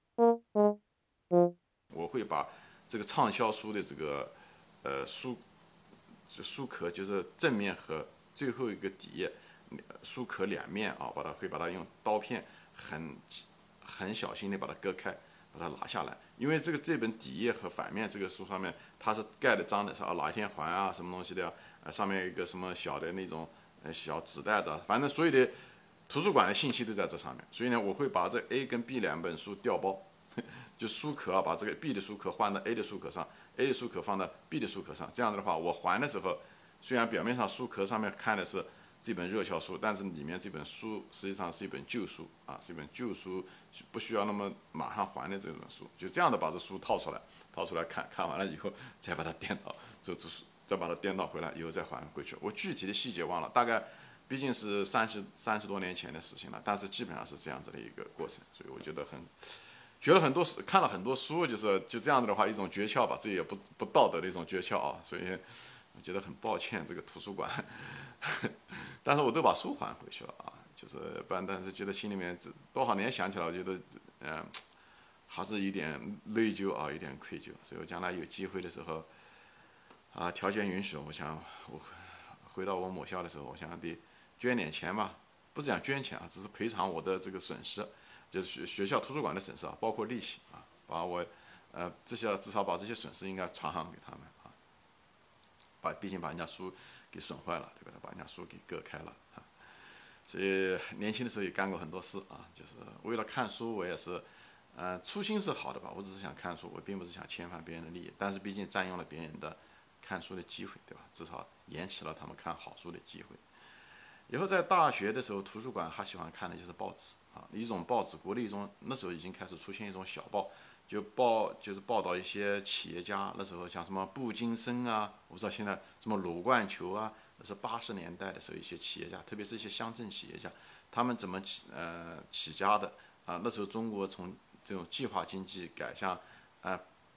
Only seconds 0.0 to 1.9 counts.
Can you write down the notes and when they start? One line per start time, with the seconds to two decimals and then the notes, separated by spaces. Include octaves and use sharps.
0.19 A#3
0.56 G#3
1.32 F3